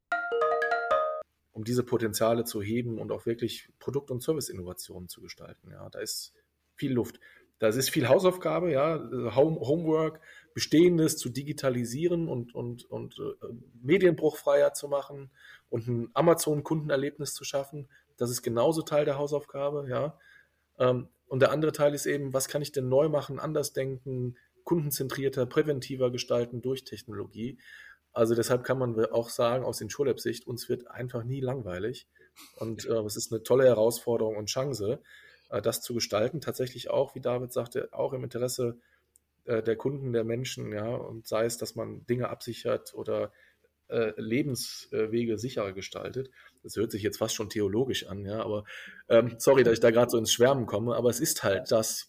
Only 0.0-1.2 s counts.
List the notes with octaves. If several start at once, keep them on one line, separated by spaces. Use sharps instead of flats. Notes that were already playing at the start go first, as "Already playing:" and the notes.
F5 F6
A#4
D#5 D#6
F5
G#6
F5 F6
C#5 D#5 D#6